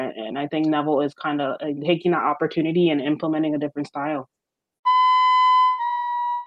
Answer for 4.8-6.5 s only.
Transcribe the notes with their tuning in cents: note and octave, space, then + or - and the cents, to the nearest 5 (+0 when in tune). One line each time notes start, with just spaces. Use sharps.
B5 +45
B5 -40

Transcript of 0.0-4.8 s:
And, and I think Neville is kind of uh, taking that opportunity and implementing a different style.